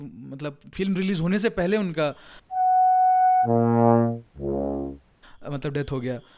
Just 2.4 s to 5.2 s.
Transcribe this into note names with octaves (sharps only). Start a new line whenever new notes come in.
F#5
A#2
C#2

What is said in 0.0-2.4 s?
मतलब फ़िल्म रिलीज़ होने से पहले उनका